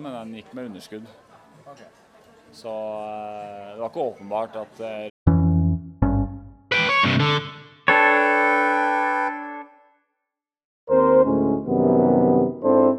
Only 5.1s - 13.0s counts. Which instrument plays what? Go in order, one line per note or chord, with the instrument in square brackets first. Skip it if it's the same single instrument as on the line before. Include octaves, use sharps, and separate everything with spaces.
[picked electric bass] F2 E3 C#4
G#1 G2 C#4
[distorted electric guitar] B4 G5
C#5
G2 C3
D3
[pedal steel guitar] D4 A4 C#5 [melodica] B4 G5
[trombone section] D#2 C4 A#4 C5
D2 A2 G#3 C#4
F#2 C3 D#3 G3 B3
G#2 C4 D4 E4 A4 C5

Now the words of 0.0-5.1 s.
men den gikk med underskudd. Så eh, det var ikke åpenbart at eh,